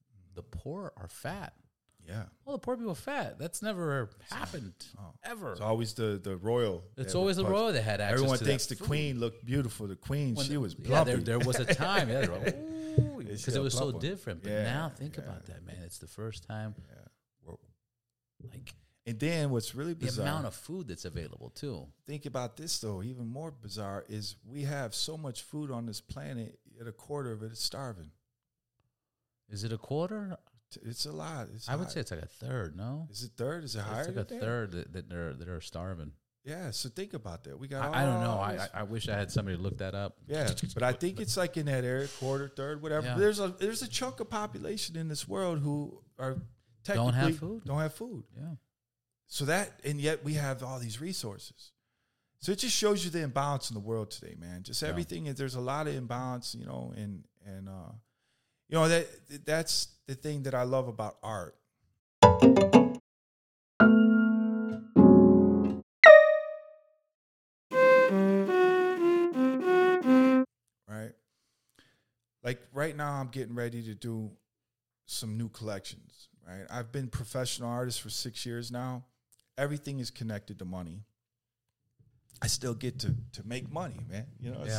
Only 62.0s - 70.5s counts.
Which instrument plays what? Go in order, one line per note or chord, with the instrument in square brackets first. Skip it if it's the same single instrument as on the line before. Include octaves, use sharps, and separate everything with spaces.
[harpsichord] A4 B4 D5 F5 G#5 B5
C3 A#3
G3 D5
C#3 A3 B3 C#4
[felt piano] A3 B3 F6
F2 B2 F#3 G#3 C#4
[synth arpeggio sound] D5 D#5 A#6
[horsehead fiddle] C5
G3
F#4
F4
C4
F#4
C4